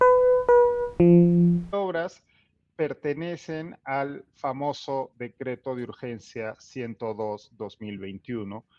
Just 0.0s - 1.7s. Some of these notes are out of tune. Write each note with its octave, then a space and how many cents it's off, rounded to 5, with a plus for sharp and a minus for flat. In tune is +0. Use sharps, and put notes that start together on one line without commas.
B4 +25
B4 -35
F3 -15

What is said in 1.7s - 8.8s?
obras pertenecen al famoso decreto de urgencia 102-2021,